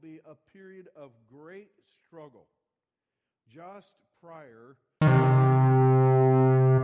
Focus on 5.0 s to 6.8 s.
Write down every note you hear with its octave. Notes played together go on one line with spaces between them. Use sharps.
D#3
C3